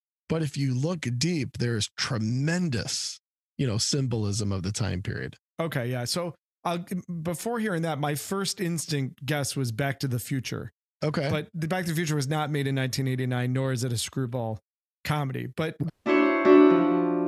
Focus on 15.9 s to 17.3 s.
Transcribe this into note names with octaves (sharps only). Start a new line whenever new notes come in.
D4 E4 F#4 C5 C#5
D4 E4 F#4
F3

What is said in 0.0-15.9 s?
But if you look deep, there's tremendous, you know, symbolism of the time period. Okay. Yeah. So I'll, before hearing that, my first instinct guess was Back to the Future. Okay. But the Back to the Future was not made in 1989, nor is it a screwball comedy. But right.